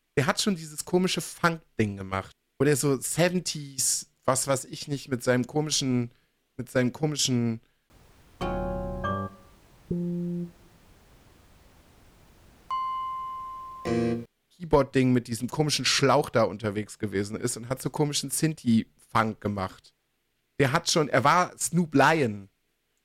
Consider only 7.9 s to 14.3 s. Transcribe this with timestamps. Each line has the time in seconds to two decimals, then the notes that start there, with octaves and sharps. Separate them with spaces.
8.41 D1 B1 F#3 F4 C#5 G5 G#5 C#6
9.04 G2 D5 C#6 D6
9.90 F3
12.71 C6
13.86 E2 A#2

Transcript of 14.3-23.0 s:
Keyboard-Ding, mit diesem komischen Schlauch da unterwegs gewesen ist und hat so komischen Sinti-Funk gemacht. Der hat schon, er war Snoop Lion